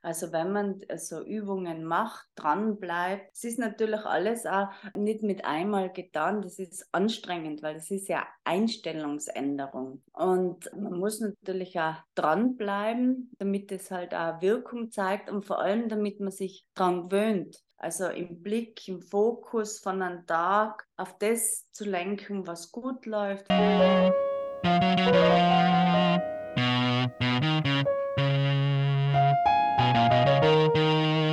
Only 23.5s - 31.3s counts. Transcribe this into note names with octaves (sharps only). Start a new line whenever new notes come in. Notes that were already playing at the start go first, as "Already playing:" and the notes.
Already playing: F#3 D#5 F5
G#4
C#5
C#5
F3 F5
F#3
F#3
B4
F3 C#5
D#5
F5
F#5
F#5
D#5
B2
B2
D#3
C#3
C#5
C#3
F5
G#5
B2 G#5
A#2 F5
B2 D#5
C#3 C#5
D#3 A#4
D#3